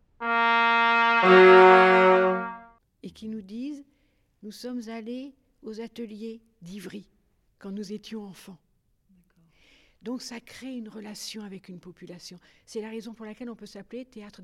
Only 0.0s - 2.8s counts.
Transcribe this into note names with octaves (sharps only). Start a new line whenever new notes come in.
A#3
F#3